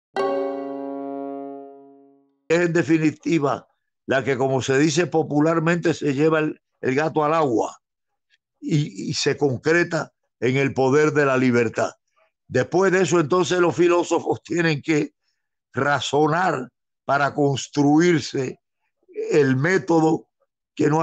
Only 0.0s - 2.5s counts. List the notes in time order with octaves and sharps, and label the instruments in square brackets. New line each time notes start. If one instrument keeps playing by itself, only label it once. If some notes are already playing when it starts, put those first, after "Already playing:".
[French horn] C#3 [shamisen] G4 C#5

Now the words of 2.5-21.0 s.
es en definitiva la que, como se dice popularmente, se lleva el, gato al agua y, se concreta en el poder de la libertad. Después de eso, entonces los filósofos tienen que razonar para construirse el método que no